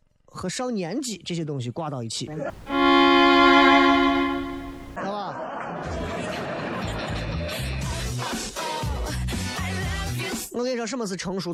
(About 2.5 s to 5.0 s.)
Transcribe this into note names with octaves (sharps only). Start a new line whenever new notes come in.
C#4 F4